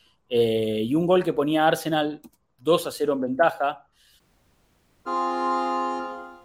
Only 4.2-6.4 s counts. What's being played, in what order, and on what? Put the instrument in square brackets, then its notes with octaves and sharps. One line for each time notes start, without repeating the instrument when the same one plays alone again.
[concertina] C4 F4 G#4 F6